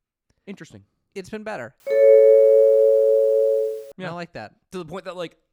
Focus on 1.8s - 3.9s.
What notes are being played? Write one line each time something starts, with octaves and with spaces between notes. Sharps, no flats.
A4 C#5